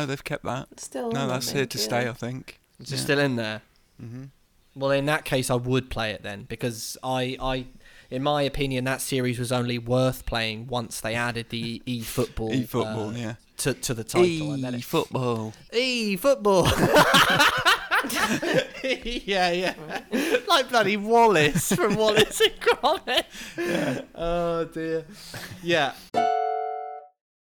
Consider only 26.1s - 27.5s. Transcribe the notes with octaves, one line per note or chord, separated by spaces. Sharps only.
A4 D5 F5 F#5